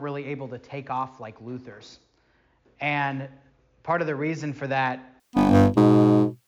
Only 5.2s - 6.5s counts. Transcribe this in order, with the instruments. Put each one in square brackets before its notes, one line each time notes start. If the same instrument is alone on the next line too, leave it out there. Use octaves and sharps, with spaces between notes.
[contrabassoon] G1 [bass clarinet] B3
[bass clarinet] G2
[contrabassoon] G#2 [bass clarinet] B2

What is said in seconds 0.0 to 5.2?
really able to take off like Luther's. And part of the reason for that